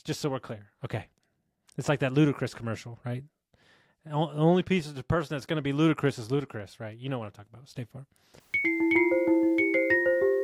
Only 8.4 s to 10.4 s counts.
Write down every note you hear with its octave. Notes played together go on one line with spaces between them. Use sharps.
C#7
E4 C7
E4
C#7
F4 C7
C5
E4
E4
G4 C#7
C5 C7
F4 A#6
C5
G4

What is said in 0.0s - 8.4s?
Just so we're clear. Okay. It's like that ludicrous commercial, right? The only piece of the person that's going to be ludicrous is ludicrous, right? You know what I'm talking about. State Farm.